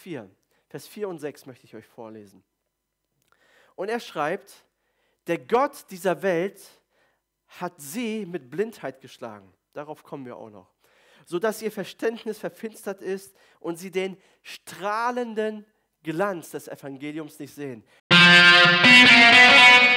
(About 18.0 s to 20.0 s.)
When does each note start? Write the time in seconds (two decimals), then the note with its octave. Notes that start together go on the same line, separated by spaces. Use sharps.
18.12 F3
18.85 B3
19.06 B3
19.09 A#3
19.33 B3
19.49 C#4
19.58 B3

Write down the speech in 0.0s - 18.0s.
4. Vers 4 und 6 möchte ich euch vorlesen. Und er schreibt, der Gott dieser Welt hat sie mit Blindheit geschlagen. Darauf kommen wir auch noch. Sodass ihr Verständnis verfinstert ist und sie den strahlenden Glanz des Evangeliums nicht sehen.